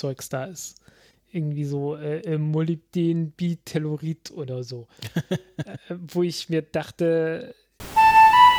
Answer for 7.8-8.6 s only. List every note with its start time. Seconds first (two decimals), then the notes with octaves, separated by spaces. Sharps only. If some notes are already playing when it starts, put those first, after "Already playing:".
7.96 A5
8.14 A5
8.33 B5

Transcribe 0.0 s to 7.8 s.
Zeugs da ist. Irgendwie so äh, äh Molybden, Bitellurid oder so. äh, wo ich mir dachte,